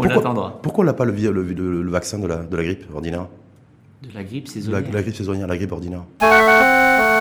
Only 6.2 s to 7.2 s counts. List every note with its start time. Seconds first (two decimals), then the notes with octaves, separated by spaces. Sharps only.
6.21 A3 G#5
6.31 F#5
6.38 E5
6.47 F#5
6.59 C4
6.97 A3